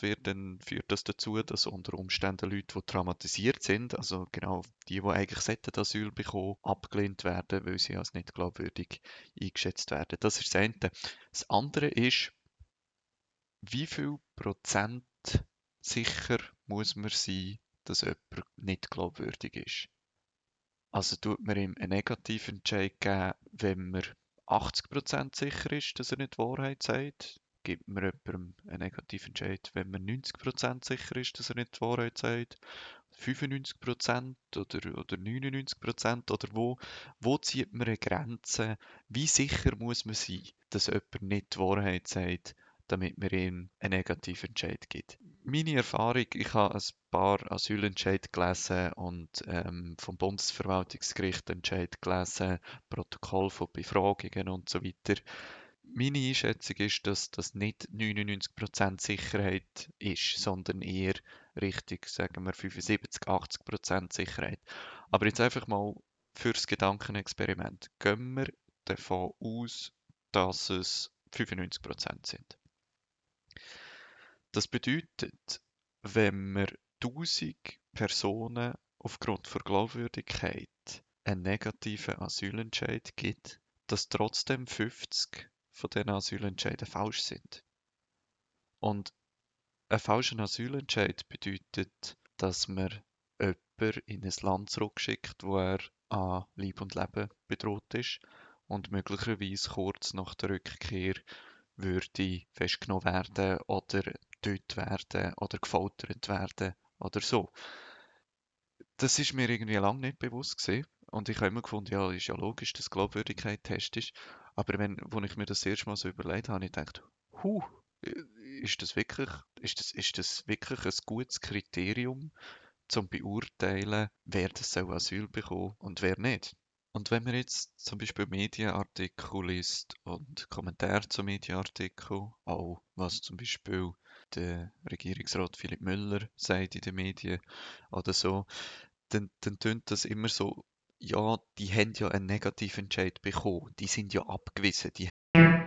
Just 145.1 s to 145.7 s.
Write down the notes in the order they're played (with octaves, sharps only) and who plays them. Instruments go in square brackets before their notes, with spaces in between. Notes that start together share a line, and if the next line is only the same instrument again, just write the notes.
[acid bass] E3